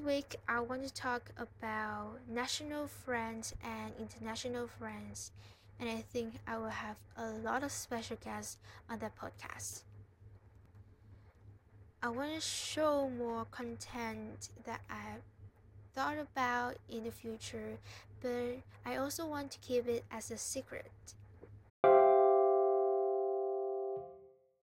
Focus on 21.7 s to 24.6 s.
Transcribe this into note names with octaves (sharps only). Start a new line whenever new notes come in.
G4 C5 E5 F5 D6